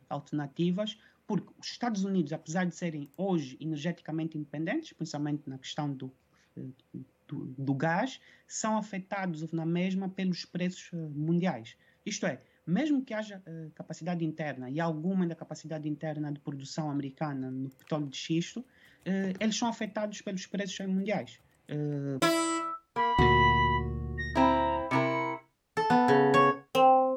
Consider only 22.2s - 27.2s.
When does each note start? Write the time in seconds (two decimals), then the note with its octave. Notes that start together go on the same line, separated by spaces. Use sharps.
22.22 E4
22.96 A#3 B5
23.18 D2 A#2 F#4
24.18 A#6
24.35 C4 E4 A#5
24.91 C3 E4 A#4 C#7
25.77 A4
25.90 B3
26.08 C#3
26.34 C#5
26.75 C4